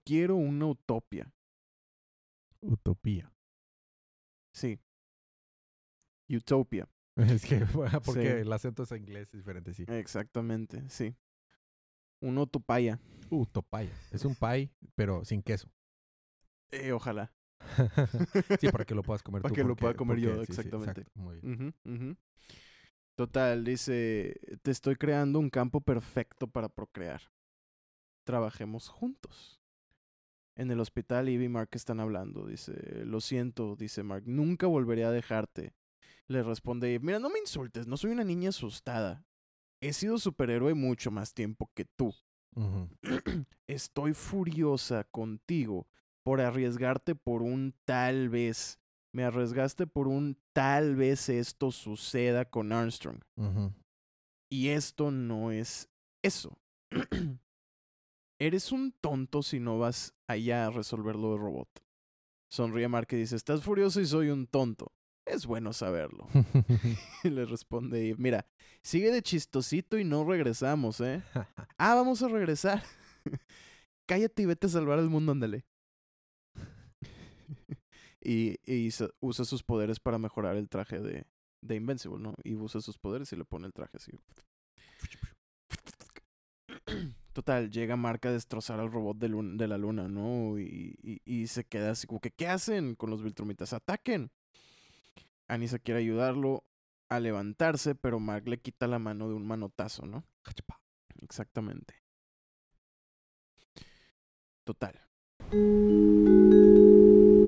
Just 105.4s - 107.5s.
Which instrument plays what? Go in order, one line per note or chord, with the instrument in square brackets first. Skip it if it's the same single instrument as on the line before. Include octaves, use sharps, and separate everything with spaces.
[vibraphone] G#3 G#4
D#4
G#3 F#4
G#4
F#4
G#4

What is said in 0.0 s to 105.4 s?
quiero una utopia. Utopía. Sí. Utopia. Es que, porque Sí. el acento es inglés, es diferente, sí. Exactamente, sí. Utopía. Utopaya. Es un pie, pero sin queso. Eh, ojalá. sí, para que lo puedas comer Para tú. que lo pueda comer yo, porque- sí, sí, exactamente. exacto, muy bien. Ujú, ujú. Total, dice, te estoy creando un campo perfecto para procrear. Trabajemos juntos. En el hospital, Eve y Mark están hablando. Dice, lo siento, dice Mark, nunca volveré a dejarte. Le responde mira, no me insultes, no soy una niña asustada. He sido superhéroe mucho más tiempo que tú. Estoy furiosa contigo por arriesgarte por un tal vez. Me arriesgaste por un tal vez esto suceda con Armstrong. Y esto no es eso. Eres un tonto si no vas allá a resolver lo de robot. Sonríe Mark y dice, estás furioso y soy un tonto. Es bueno saberlo. Y le responde Eve, mira, sigue de chistosito y no regresamos, ¿eh? Ah, vamos a regresar. Cállate y vete a salvar al mundo, ándale. y y sa- usa sus poderes para mejorar el traje de, de Invincible, ¿no? Y usa sus poderes y le pone el traje así. Total, llega Mark a destrozar al robot de, la luna, ¿no? Y, y- y se queda así como que, ¿qué hacen con los Viltrumitas? ¡Ataquen! Anissa quiere ayudarlo a levantarse, pero Mark le quita la mano de un manotazo, ¿no? Exactamente. Total.